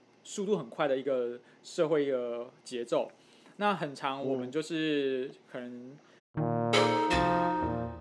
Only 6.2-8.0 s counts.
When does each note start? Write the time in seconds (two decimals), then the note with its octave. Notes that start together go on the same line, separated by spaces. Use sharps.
6.37 A#2 D#3
6.73 D#4 G#4 A4 C5 D5
7.11 C2 F3 F#4 A6 E7
7.62 E2 A#2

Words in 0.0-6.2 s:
速度很快的一个社会一个节奏，那很长我们就是可能